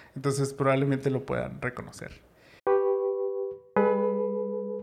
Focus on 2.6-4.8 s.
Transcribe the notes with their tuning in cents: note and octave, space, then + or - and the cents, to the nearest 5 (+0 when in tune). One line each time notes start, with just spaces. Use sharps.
G4 +0 B4 +0 C#6 +0
G3 +45 G#4 +45 B4 +0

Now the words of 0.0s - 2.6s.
entonces probablemente lo puedan reconocer.